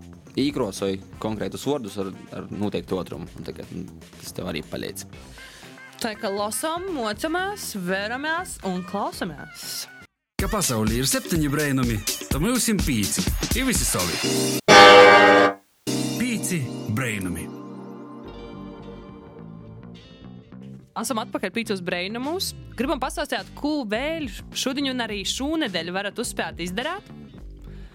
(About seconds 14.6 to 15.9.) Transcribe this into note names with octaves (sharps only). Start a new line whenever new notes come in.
G2 A#2 G#3